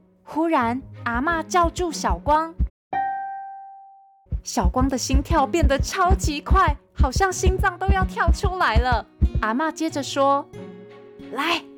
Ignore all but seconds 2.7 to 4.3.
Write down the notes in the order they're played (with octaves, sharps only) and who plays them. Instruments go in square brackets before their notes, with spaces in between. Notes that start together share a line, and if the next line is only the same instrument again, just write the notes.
[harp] G5 A#6